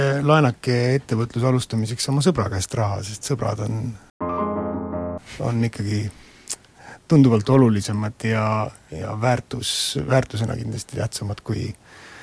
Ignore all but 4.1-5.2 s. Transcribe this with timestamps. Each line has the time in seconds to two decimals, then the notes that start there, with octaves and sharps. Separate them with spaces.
4.21 F2 C6
4.29 D6
4.38 G#3 C6
4.56 F2
4.74 F2
4.92 F2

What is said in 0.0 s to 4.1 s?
laenake ettevõtluse alustamiseks oma sõbra käest raha, sest sõbrad on,